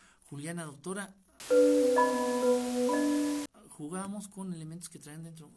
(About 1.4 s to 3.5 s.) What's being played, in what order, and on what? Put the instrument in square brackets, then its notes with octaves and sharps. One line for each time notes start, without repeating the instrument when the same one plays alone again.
[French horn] D4 [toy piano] B4
[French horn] C4
[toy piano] D#5 B5
[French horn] B3
[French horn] B3 [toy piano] B4
[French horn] D4 [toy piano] D#5 B5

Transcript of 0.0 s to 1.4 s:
Juliana doctora,